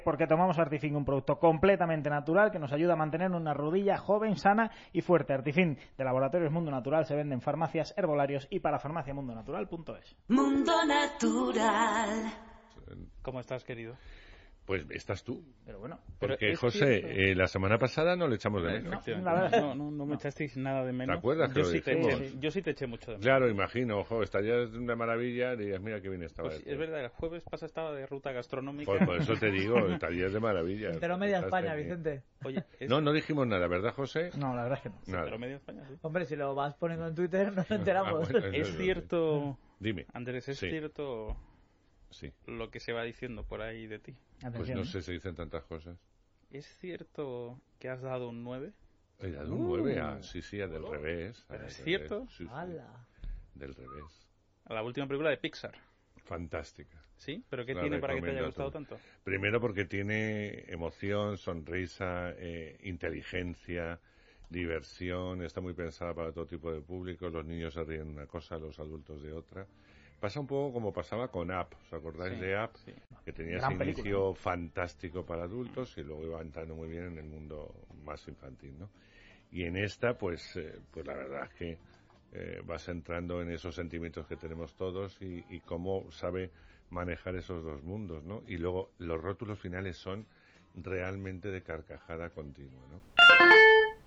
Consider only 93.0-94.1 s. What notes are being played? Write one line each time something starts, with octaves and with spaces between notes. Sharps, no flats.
F5
C5
F4
A4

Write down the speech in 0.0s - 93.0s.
Porque tomamos Artifin, un producto completamente natural que nos ayuda a mantener una rodilla joven, sana y fuerte. Artifin de Laboratorios Mundo Natural se vende en farmacias, herbolarios y para farmaciamundonatural.es. Mundo Natural. ¿Cómo estás, querido? Pues estás tú. Pero bueno. Pero Porque, es José, cierto. eh, la semana pasada no le echamos de menos. Efectivamente. la verdad- No, no, no me echasteis nada de menos. ¿Te acuerdas que yo lo sí, te eché, yo sí te eché mucho de menos. Claro, imagino, ojo, estarías de una maravilla, dirías, mira qué bien estaba. Pues este. es verdad, el jueves pasado estaba de ruta gastronómica. Pues por eso te digo, estarías de maravilla. Entero media España, aquí. Vicente. Oye, es- No, no dijimos nada, ¿verdad, José? No, la verdad es que no. Nada. pero media España, sí. Hombre, si lo vas poniendo en Twitter nos enteramos. Ah, bueno, Es es cierto, Dime. Andrés, es Sí. cierto Sí. lo que se va diciendo por ahí de ti. Pues no ¿eh? sé si dicen tantas cosas. ¿Es cierto que has dado un 9? He dado un 9 a, sí, sí, a del revés. ¿Pero a es cierto? sí, sí, ¡Hala! del revés. A la última película de Pixar. Fantástica. ¿Sí? ¿Pero qué La tiene para que te haya gustado tanto? Primero porque tiene emoción, sonrisa, eh, inteligencia, diversión, está muy pensada para todo tipo de público, los niños se ríen de una cosa, los adultos de otra. Pasa un poco como pasaba con App, ¿os acordáis Sí, de App? sí. Que tenía Gran ese película. inicio fantástico para adultos y luego iba entrando muy bien en el mundo más infantil, ¿no? Y en esta, pues, eh, pues la verdad es que eh, vas entrando en esos sentimientos que tenemos todos y, y cómo sabe manejar esos dos mundos, ¿no? Y luego los rótulos finales son realmente de carcajada continua, ¿no?